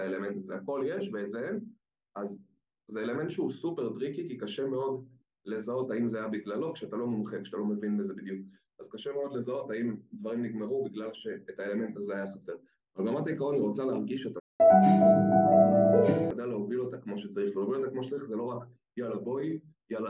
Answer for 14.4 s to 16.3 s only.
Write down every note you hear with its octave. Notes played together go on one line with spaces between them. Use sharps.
E5
G3 F#5
E3
A2 E5
E3
E3 F#5
G3 D5
E5
A2
D5
A2
A3 B4
E3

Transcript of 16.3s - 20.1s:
יודע להוביל אותה כמו שצריך, ולהוביל אותה כמו שצריך זה לא רק יאללה בואי, יאללה